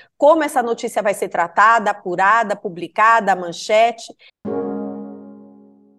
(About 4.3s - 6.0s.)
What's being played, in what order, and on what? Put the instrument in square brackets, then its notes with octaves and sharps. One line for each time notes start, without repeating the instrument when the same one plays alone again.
[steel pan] G#3 C#4 F#4 A#4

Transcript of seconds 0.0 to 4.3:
como essa notícia vai ser tratada, apurada, publicada, manchete.